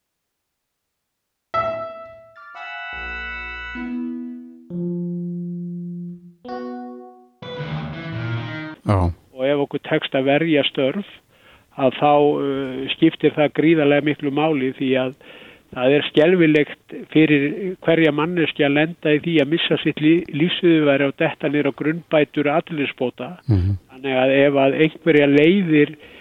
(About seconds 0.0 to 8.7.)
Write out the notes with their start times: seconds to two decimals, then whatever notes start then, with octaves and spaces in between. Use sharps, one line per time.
1.54 E5
2.36 D6 F6 A6
2.55 F5 F#5 G#5 B5 E6
2.93 A#1
3.75 B3 E4
4.70 F3
6.45 B3 F#4
7.43 B4
7.57 D#2 D3
7.93 E3
8.12 A#2
8.37 D#3